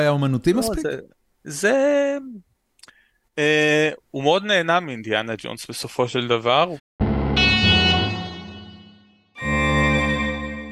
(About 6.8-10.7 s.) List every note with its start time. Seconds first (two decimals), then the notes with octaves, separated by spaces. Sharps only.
7.01 C#2 G#2 A3
7.37 F#4
7.63 F2 G#2
9.40 D2 C5 D6 A#6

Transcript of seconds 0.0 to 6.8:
היה אומנותי לא, מספיק? זה... אה, הוא מאוד נהנה מאינדיאנה ג'ונס בסופו של דבר.